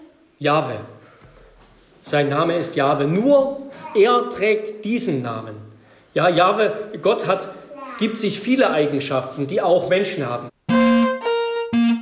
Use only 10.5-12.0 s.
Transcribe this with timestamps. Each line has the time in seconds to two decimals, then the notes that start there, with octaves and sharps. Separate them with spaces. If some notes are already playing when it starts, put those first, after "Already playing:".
10.70 A#3 C5
11.22 A#4
11.73 A#3